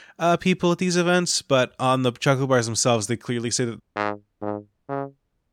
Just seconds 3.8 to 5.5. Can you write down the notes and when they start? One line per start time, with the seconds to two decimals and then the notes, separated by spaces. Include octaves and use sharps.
3.96 G#2
4.42 G#2
4.89 C#3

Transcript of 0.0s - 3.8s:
uh, people at these events, but on the chocolate bars themselves, they clearly say that